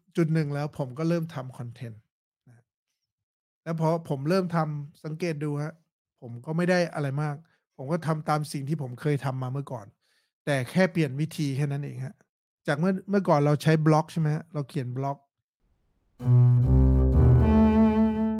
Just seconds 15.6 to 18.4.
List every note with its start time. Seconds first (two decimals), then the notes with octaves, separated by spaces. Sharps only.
16.21 B2
16.64 C2
17.13 D#2 B2
17.45 A3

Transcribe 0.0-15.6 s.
จุดหนึ่งแล้วผมก็เริ่มทำคอนเทนต์นะแล้วพอผมเริ่มทำสังเกตดูฮะผมก็ไม่ได้อะไรมากผมก็ทำตามสิ่งที่ผมเคยทำมาเมื่อก่อนแต่แค่เปลี่ยนวิธีแค่นั้นเองฮะจากเมื่อเมื่อก่อนเราใช้บล็อกใช่ไหมเราเขียนบล็อก